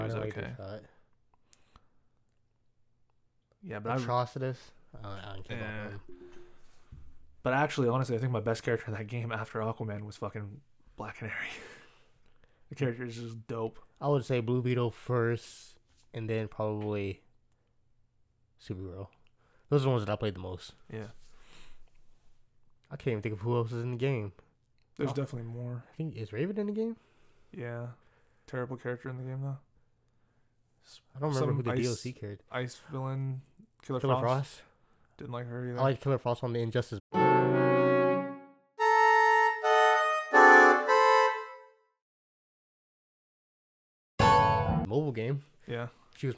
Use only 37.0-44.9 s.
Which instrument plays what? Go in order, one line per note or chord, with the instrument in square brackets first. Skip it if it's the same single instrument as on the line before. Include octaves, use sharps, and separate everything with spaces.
[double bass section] C3 D#3 [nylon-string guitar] F#3 [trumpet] A4
[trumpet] C#4
[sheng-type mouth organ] A4 A#5
A4 D#5 F#5
D#5 D#6
C4 D4 F#4 G#4 A4 D5
A4 C5 B5
[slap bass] D1 F#2 C#3 [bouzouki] A4 B4 C#5
[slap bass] D2 E3 A#3